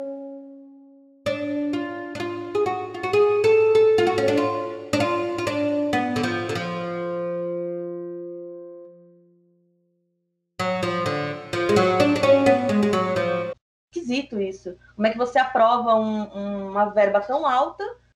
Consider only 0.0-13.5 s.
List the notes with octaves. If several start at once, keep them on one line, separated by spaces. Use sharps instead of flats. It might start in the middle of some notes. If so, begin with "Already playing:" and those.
Already playing: C#4
D4
F4
D4
F4
G#4
F#4
F4
F#4
G#4
A4
A4
F4
F#4
C#4
D4
F4
D4
F4
F4
D4
B3
D3
F3
D3
F3
F#3
F3
D3
F3
G#3
F#3
D4
D4
C#4
B3
G#3
G#3
F#3
F3